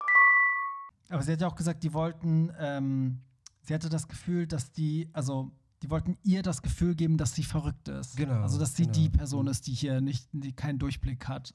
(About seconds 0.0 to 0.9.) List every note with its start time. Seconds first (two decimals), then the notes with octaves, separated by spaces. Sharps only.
0.01 D6
0.08 B6
0.15 C#6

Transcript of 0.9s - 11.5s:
Aber sie hat ja auch gesagt, die wollten, ähm, sie hatte das Gefühl, dass die, also die wollten ihr das Gefühl geben, dass sie verrückt ist. Genau, Also, dass sie genau. die Person ist, die hier nicht, die keinen Durchblick hat.